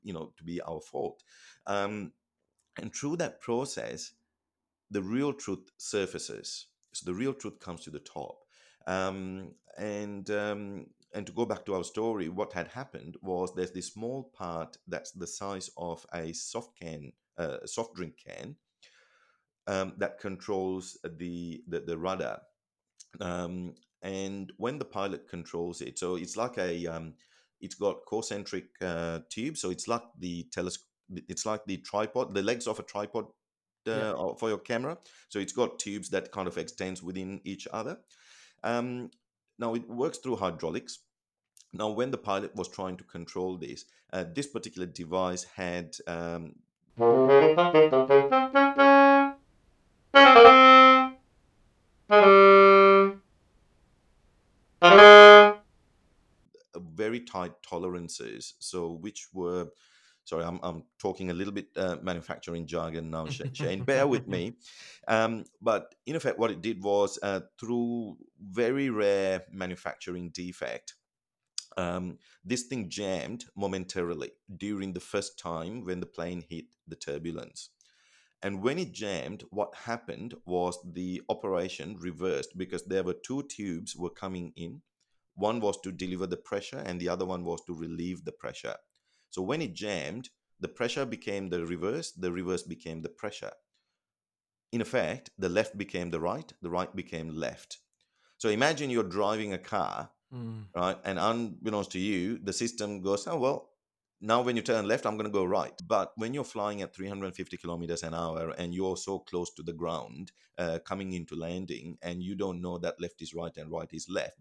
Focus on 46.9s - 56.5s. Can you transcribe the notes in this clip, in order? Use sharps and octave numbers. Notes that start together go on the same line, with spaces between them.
A#2
C3
C#3
D#3
F3
D#3
C3
C#3
C4
C#4
C#4
C#4
C4
A#3
C4
G#3
G3
F3
G3
G#3